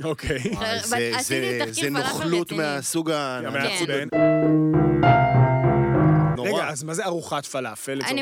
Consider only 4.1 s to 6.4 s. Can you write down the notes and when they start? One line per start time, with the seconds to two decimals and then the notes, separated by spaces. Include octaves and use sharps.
4.12 D#3 E5
4.42 D#3
4.73 C#2
5.03 C3 F5
5.34 C3
5.63 C#2
5.94 G#1